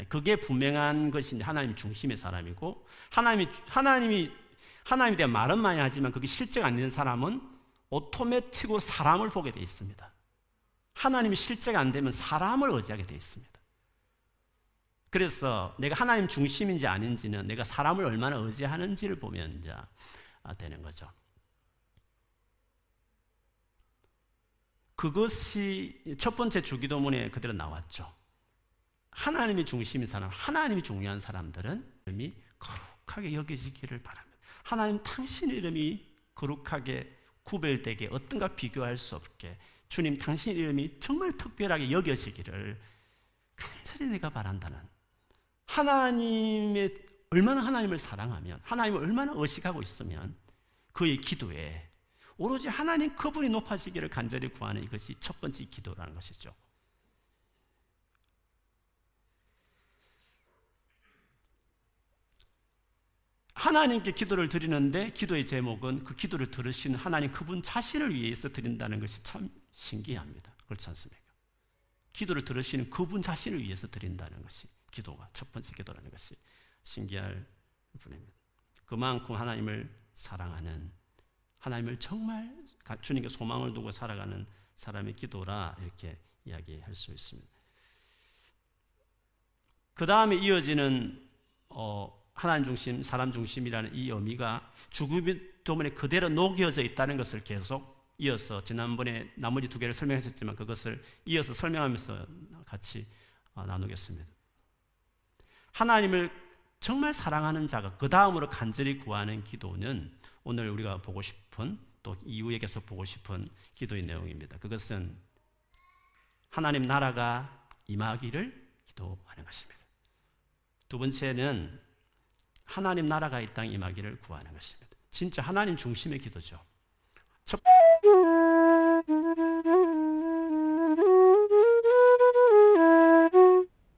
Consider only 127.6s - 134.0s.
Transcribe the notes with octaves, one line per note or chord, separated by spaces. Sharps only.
F#5
E5
G#4
F#4
E4
D#4
E4
E4
E4
F#4
E4
D#4
E4
D#4
E4
D#4
E4
G#4
F#4
G#4
G#4
A#4
A#4
B4
B4
B4
A#4
G#4
E4
F#4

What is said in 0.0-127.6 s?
그게 분명한 것이 하나님 중심의 사람이고 하나님이 하나님이 하나님에 대한 말은 많이 하지만 그게 실제가 안 되는 사람은 오토매틱으로 사람을 보게 돼 있습니다. 하나님이 실제가 안 되면 사람을 의지하게 돼 있습니다. 그래서 내가 하나님 중심인지 아닌지는 내가 사람을 얼마나 의지하는지를 보면 이제 아, 되는 거죠. 그것이 첫 번째 주기도문에 그대로 나왔죠. 하나님이 중심인 사람, 하나님이 중요한 사람들은 이름이 거룩하게 여겨지기를 바랍니다. 하나님 당신 이름이 거룩하게 구별되게 어떤가 비교할 수 없게 주님 당신 이름이 정말 특별하게 여겨지기를 간절히 내가 바란다는 하나님의 얼마나 하나님을 사랑하면 하나님을 얼마나 의식하고 있으면 그의 기도에 오로지 하나님 그분이 높아지기를 간절히 구하는 이것이 첫 번째 기도라는 것이죠. 하나님께 기도를 드리는데 기도의 제목은 그 기도를 들으시는 하나님 그분 자신을 위해서 드린다는 것이 참 신기합니다. 그렇지 않습니까? 기도를 들으시는 그분 자신을 위해서 드린다는 것이 기도가 첫 번째 기도라는 것이 신기할 뿐입니다. 그만큼 하나님을 사랑하는 하나님을 정말 주님께 소망을 두고 살아가는 사람의 기도라 이렇게 이야기할 수 있습니다. 그 다음에 이어지는 어, 하나님 중심, 사람 중심이라는 이 의미가 죽음의 도문에 그대로 녹여져 있다는 것을 계속 이어서 지난번에 나머지 두 개를 설명했었지만 그것을 이어서 설명하면서 같이 어, 나누겠습니다. 하나님을 정말 사랑하는 자가 그 다음으로 간절히 구하는 기도는 오늘 우리가 보고 싶은 또 이후에 계속 보고 싶은 기도의 내용입니다. 그것은 하나님 나라가 임하기를 기도하는 것입니다. 두 번째는 하나님 나라가 이 땅에 임하기를 구하는 것입니다. 진짜 하나님 중심의 기도죠. 첫